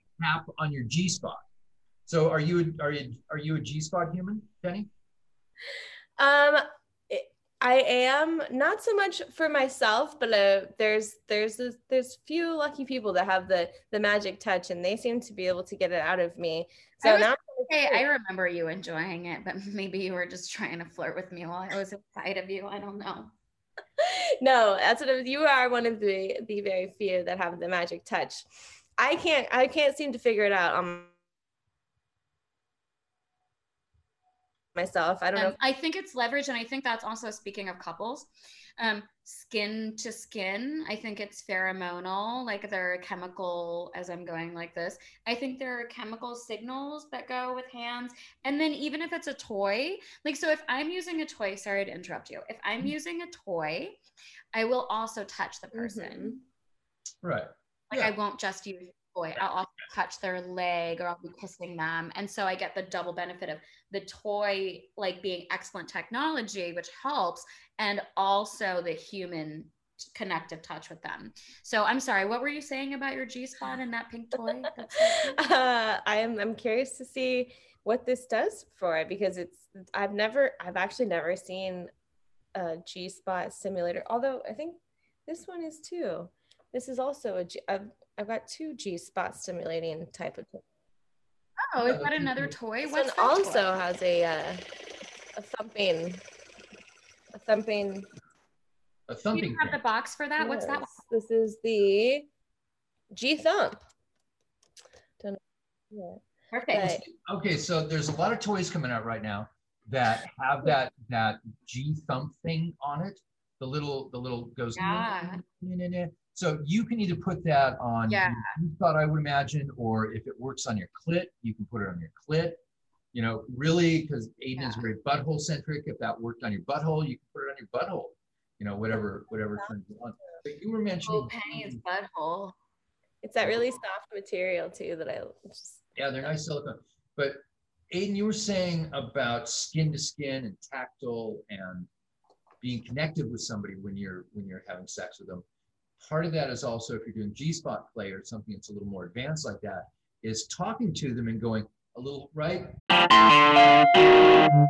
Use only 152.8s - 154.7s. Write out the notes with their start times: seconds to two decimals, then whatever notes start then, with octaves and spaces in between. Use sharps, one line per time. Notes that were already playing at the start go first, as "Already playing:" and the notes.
152.90 F3 G3
153.11 A2 C6
153.30 D3
153.56 F5
153.95 D#3 G3 F#4
154.50 D3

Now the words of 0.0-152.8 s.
tap on your G spot. So are you are you are you a G spot human, Penny? Um, I am not so much for myself, but uh, there's there's this, there's few lucky people that have the the magic touch, and they seem to be able to get it out of me. So I was now, Hey, I remember you enjoying it, but maybe you were just trying to flirt with me while I was inside of you. I don't know. no, that's what it, you are one of the the very few that have the magic touch. I can't I can't seem to figure it out on myself. I don't know. Um, I think it's leverage, and I think that's also speaking of couples, um, skin to skin. I think it's pheromonal, like there are chemical. As I'm going like this, I think there are chemical signals that go with hands, and then even if it's a toy, like so, if I'm using a toy, sorry to interrupt you. If I'm using a toy, I will also touch the person. Right. Like Yeah. I won't just use the toy. I'll also touch their leg or I'll be kissing them. And so I get the double benefit of the toy like being excellent technology, which helps, and also the human connective touch with them. So I'm sorry, what were you saying about your G spot and that pink toy? That's so cute. uh, I'm I'm curious to see what this does for it because it's I've never I've actually never seen a G spot simulator. Although I think this one is too. This is also a G. I've I've got two G spot stimulating type of. oh, is that another toy? This What's one also toy? has a uh, a thumping a thumping. A Do thumping. you have the box for that? What's that one? This is the G thump. Don't know. Yeah. Perfect. But- Okay, so there's a lot of toys coming out right now that have that that G thump thing on it. The little the little goes. Yeah. So you can either put that on Yeah. your spot, I would imagine, or if it works on your clit, you can put it on your clit. You know, really, because Aiden is very butthole centric. If that worked on your butthole, you can put it on your butthole. You know, whatever whatever turns you on. But you were mentioning. Oh, Penny's butthole. It's that really soft material too that I just Yeah, they're nice silicone. But Aiden, you were saying about skin to skin and tactile and being connected with somebody when you're when you're having sex with them. Part of that is also if you're doing G-spot play or something that's a little more advanced like that, is talking to them and going a little right,